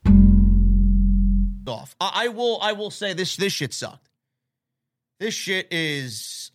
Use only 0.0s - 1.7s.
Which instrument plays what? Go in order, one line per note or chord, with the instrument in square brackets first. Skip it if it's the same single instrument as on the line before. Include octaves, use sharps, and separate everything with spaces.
[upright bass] F1 G3